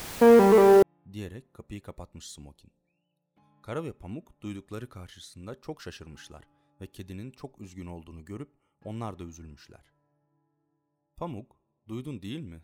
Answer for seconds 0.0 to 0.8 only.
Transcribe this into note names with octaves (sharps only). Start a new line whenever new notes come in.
A#3
G3
A3
G3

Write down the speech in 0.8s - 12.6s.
diyerek kapıyı kapatmış Smokin. Kara ve Pamuk duydukları karşısında çok şaşırmışlar ve kedinin çok üzgün olduğunu görüp onlar da üzülmüşler. Pamuk, duydun değil mi?